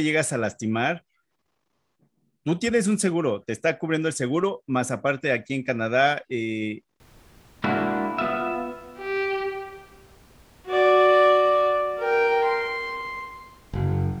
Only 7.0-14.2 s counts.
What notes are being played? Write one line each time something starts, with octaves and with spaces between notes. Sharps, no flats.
G#3 A#3 D4 E4 F#4
B3 F4 E5
G4
F#4 D5
A#4 G5
C6
F#1